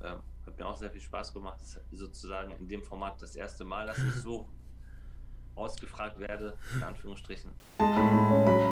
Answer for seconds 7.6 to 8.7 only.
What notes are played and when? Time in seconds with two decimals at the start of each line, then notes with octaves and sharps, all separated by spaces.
7.80 G#3 A5
7.97 A2 B5
8.13 A2
8.30 C#4
8.47 F#3 B5